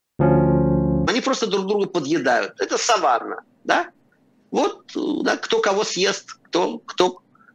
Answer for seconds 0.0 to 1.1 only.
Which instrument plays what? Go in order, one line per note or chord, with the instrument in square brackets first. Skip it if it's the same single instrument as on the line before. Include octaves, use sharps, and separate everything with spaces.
[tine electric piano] D2 F3 C#4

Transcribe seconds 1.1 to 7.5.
Они просто друг друга подъедают. Это саванна, да? Вот, да, кто кого съест, кто, кто,